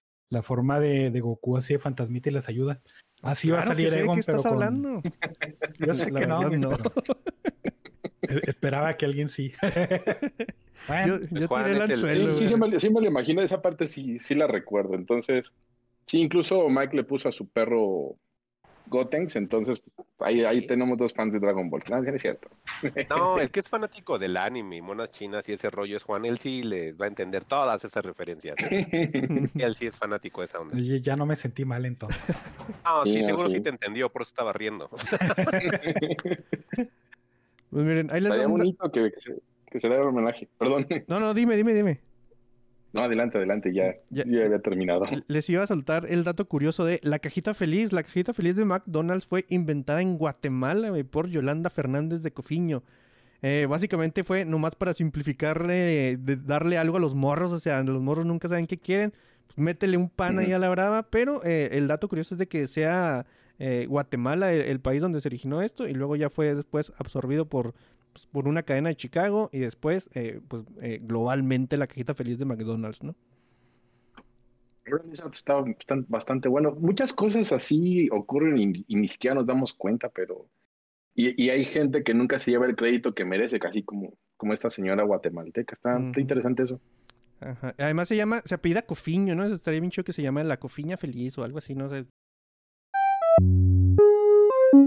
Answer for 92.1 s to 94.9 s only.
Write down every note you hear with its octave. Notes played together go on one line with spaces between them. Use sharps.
G5
E5
F#2
G#4
C5
C#4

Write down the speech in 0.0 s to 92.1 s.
la forma de, de Goku así de fantasmita y les ayuda. Así va a salir Egon, qué pero estás con- hablando. Yo sé La que no, no. pero- Eh, Esperaba que alguien sí. Bueno, Yo, yo tiré el anzuelo. Sí, sí, güey. sí me, lo- sí me lo imagino, esa parte sí, sí la recuerdo. Entonces, sí, incluso Mike le puso a su perro Gotenks, entonces ahí, ahí tenemos dos fans de Dragon Ball. No, es cierto. No, el que es fanático del anime, monas chinas y ese rollo es Juan. Él sí les va a entender todas esas referencias. ¿eh? Él sí es fanático de esa onda. oye, ya no me sentí mal entonces. No, sí, Sí, seguro sí. sí te entendió, por eso estaba riendo. Pues miren, ahí les Estaría bonito que, que se, que se le haga un homenaje. Perdón. No, no, dime, dime, dime. No, adelante, adelante, ya, Ya- ya había terminado. Les iba a soltar el dato curioso de la cajita feliz. La cajita feliz de McDonald's fue inventada en Guatemala por Yolanda Fernández de Cofiño. Eh, básicamente fue nomás para simplificarle, de- darle algo a los morros. O sea, los morros nunca saben qué quieren. Pues, métele un pan ahí a la brava. Pero eh, el dato curioso es de que sea eh, Guatemala el, el país donde se originó esto. Y luego ya fue después absorbido por, pues, por una cadena de Chicago. Y después, eh, pues eh, globalmente la cajita feliz de McDonald's, ¿no? Está, bastante bueno. Muchas cosas así ocurren y, y ni siquiera nos damos cuenta, pero... Y, y hay gente que nunca se lleva el crédito que merece, casi como, como esta señora guatemalteca. Está, interesante eso. Ajá. Además se llama, se apellida Cofiño, ¿no? Eso estaría bien chido que se llama la Cofiña Feliz o algo así, no sé,